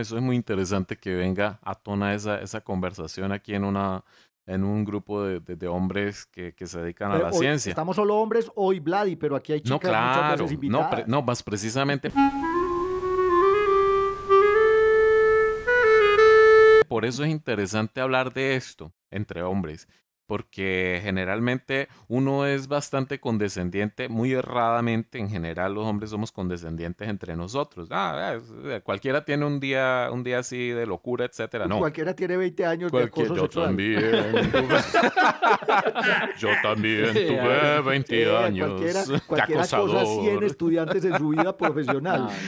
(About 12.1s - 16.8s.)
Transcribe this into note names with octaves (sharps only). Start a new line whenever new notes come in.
C#4
E4
F4
F#4
F4
F#4
F#4
F#4
F4
G4
G#4
G4
G4
G#4
A4
B4
A4
G#4
A4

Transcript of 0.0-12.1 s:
Eso es muy interesante que venga a tona esa, esa conversación aquí en una en un grupo de, de, hombres que, que, se dedican a la ciencia. Estamos solo hombres hoy, Vladi, pero aquí hay chicas no, claro, No, no, más precisamente